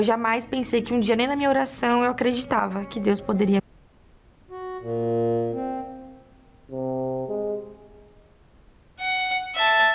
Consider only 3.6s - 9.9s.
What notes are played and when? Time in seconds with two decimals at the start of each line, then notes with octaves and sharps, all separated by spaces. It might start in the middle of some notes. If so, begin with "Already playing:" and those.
4.51 F#4
4.81 A#2
5.53 C4
6.71 C3
7.28 G#3
9.00 F#5
9.55 E5 A5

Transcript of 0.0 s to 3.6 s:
Eu jamais pensei que um dia nem na minha oração eu acreditava que Deus poderia